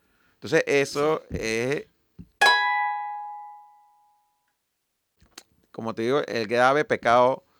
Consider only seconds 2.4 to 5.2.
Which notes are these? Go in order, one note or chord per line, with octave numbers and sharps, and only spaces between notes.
G#5 B5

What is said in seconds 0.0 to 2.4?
Entonces, eso es,